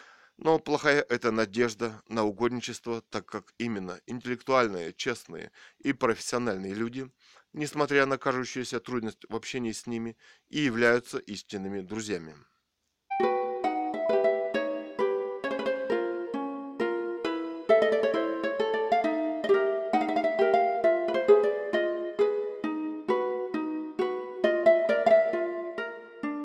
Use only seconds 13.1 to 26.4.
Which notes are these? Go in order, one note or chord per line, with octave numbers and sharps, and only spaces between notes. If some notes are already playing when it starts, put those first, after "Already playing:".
Already playing: G5
F#4 B4
D#4 F#5
E5
G4 B4
E5
D#4 C#5
G4 B4
C#4 C#5
C5
B4
C5
F4 A#4
C#4
F4 A#4
E4 B4
A4 E5
D#5
D5
C#5
E4 C5
C#5
A4
D5
F5
D#4 E5
D#5
G4 A#4 E5
D#4 F#5
F5
E5
F5
E5
G4 A#4
F5
F4 E5
B4
C5
G#4 B4
D5
F4 D#5
G#4 B4
D#4
F#4 B4
D#4
F#4 B4
F4 D#5
E5
A#4 D5
F5
E5
F4
A#4
D4